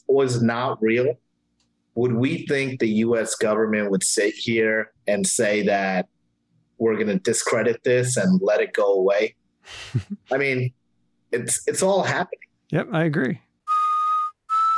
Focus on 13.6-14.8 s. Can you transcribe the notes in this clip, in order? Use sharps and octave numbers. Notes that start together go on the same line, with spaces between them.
D#6
E6